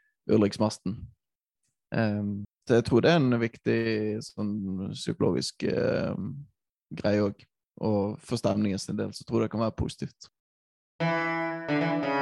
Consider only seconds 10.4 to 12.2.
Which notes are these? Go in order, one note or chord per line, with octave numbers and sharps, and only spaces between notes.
E3
D3
E3
C#3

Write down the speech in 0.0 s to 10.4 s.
Ulriksmasten. Eh, så jeg tror det er en viktig sånn psykologisk uh, greie òg. Og for stemningens del så tror jeg det kan være positivt.